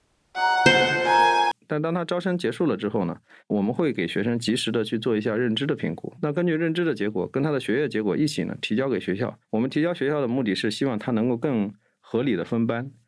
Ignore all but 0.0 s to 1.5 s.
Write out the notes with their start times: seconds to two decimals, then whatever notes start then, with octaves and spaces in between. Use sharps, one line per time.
0.35 F#3 D#4 G#4 F#5
0.66 F3 F4 A4 C5
1.05 C4 D#4 A#4 G#5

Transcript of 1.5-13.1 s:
但当他招生结束了之后呢，我们会给学生及时的去做一下认知的评估。那根据认知的结果跟他的学业结果一起呢，提交给学校。我们提交学校的目的是希望他能够更合理的分班。